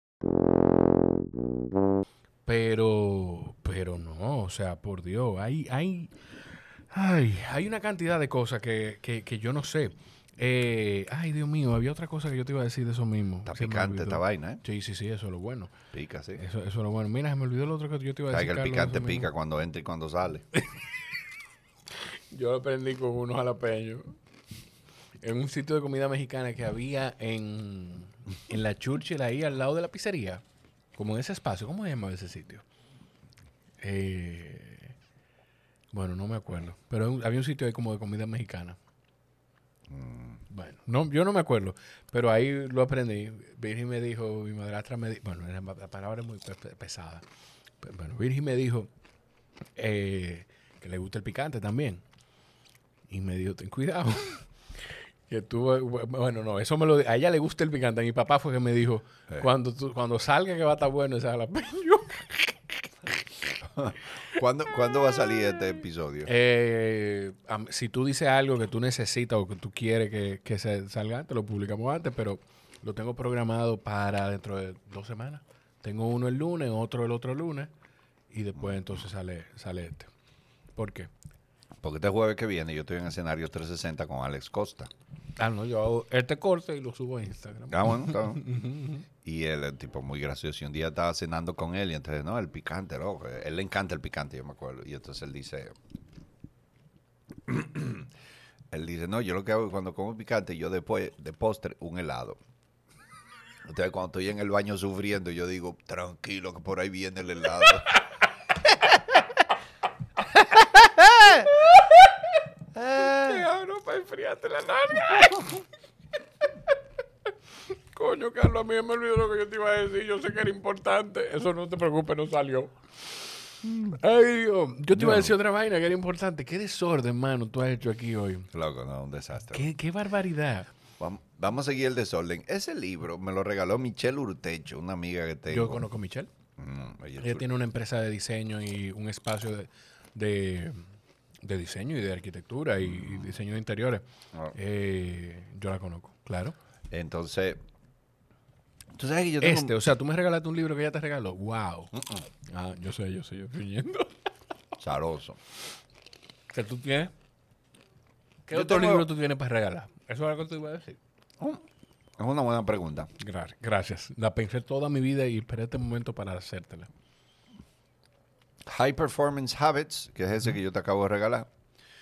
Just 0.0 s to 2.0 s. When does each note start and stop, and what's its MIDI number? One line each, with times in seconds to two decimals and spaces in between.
0.22 1.23 29
1.34 1.65 35
1.73 2.01 43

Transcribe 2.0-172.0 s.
pero, pero no, o sea, por Dios, hay, hay, ay, hay una cantidad de cosas que, que, que yo no sé. Eh, ay, Dios mío, había otra cosa que yo te iba a decir de eso mismo. Está Se picante esta vaina, ¿eh? Sí, sí, sí, eso es lo bueno. Pica, sí. Eso, eso es lo bueno. Mira, se me olvidó lo otro que yo te iba a decir. que el Carlos, picante mismo. pica cuando entra y cuando sale. Yo lo aprendí con unos jalapeños. En un sitio de comida mexicana que había en, en la Churchill, ahí al lado de la pizzería. Como en ese espacio. ¿Cómo se llamaba ese sitio? Eh, bueno, no me acuerdo. Pero un- había un sitio ahí como de comida mexicana. Bueno, no, yo no me acuerdo. Pero ahí lo aprendí. Virgin me dijo, mi madrastra me dijo, bueno, la palabra es muy pe- pe- pesada. Pe- Bueno, Virgin me dijo eh, que le gusta el picante también. Y me dijo, ten cuidado. que tú, bueno, no, eso me lo a ella le gusta el picante. A mi papá fue que me dijo, Eh. cuando, tú- cuando salga que va a estar bueno ese jalapeño. ¿Cuándo, ¿Cuándo va a salir este episodio? Eh, si tú dices algo que tú necesitas o que tú quieres que, que se salga, te lo publicamos antes, pero lo tengo programado para dentro de dos semanas. Tengo uno el lunes, otro el otro lunes, y después entonces sale, sale este. ¿Por qué? Porque este jueves que viene yo estoy en escenario 360 con Alex Costa. Ah, no, yo hago este corte y lo subo a Instagram. Ah, bueno, está bien. Y él es tipo muy gracioso. Y un día estaba cenando con él y entonces, no, el picante, loco. Él le encanta el picante, yo me acuerdo. Y entonces él dice, él dice, no, yo lo que hago es cuando como picante, yo después de postre un helado. Entonces cuando estoy en el baño sufriendo, yo digo, tranquilo, que por ahí viene el helado. para enfriarte la larga. Coño, Carlos, a mí me olvidó lo que yo te iba a decir. Yo sé que era importante. Eso no te preocupes, no salió. Ay, Dios. Yo te iba a decir otra vaina que era importante. Qué desorden, mano, tú has hecho aquí hoy. Loco, no, un desastre. Qué, qué barbaridad. Vam- Vamos a seguir el desorden. Ese libro me lo regaló Michelle Urtecho, una amiga que tengo. Yo conozco a Michelle. Mm, ella es Ella chula. tiene una empresa de diseño y un espacio de, de, de diseño y de arquitectura y, y diseño de interiores. Ah. Eh, yo la conozco, claro. Entonces, tú sabes que yo tengo... Este, o sea, tú me regalaste un libro que ella te regaló. Wow. Ah, yo sé, yo sé, yo estoy yendo. Zaroso. ¿Qué tú tienes? ¿Qué Yo otro tengo- libro tú tienes para regalar? Eso es algo que te iba a decir. Es una buena pregunta. Gra- Gracias. La pensé toda mi vida y esperé este momento para hacértela. High Performance Habits, que es ese que yo te acabo de regalar.